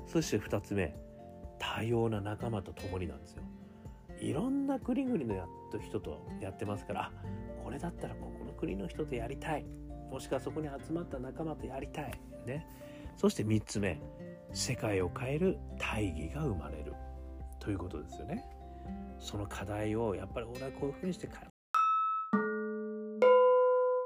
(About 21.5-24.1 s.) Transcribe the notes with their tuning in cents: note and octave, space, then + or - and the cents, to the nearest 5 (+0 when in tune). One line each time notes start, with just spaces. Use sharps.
E6 -25
A3 -40
B4 +30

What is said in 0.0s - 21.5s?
そして2つ目 多様な仲間と共になんですよ。いろんな国々のやった人とやってますからこれだったらここの国の人とやりたい。もしくはそこに集まった仲間とやりたい。ね。そして3つ目 世界を変える大義が生まれる。ということですよね。その課題をやっぱり俺はこういうふうにして